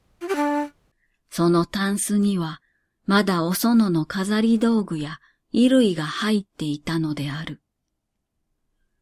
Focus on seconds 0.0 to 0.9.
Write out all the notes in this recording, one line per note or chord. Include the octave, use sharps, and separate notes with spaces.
F4
G4
D4